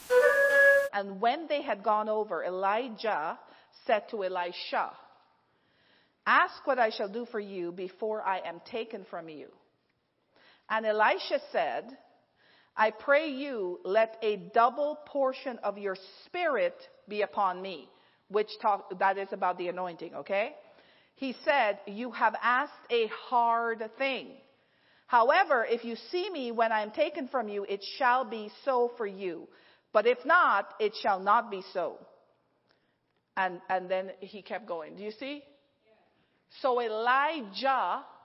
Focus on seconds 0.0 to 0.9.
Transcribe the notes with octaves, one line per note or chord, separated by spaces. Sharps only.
B4
D5
C#5
C#5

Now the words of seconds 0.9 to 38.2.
And when they had gone over, Elijah said to Elisha, Ask what I shall do for you before I am taken from you. And Elisha said, I pray you, let a double portion of your spirit be upon me, which talk, that is about the anointing, okay? He said, you have asked a hard thing. However, if you see me when I am taken from you, it shall be so for you. But if not, it shall not be so. And, and then he kept going. Do you see? So Elijah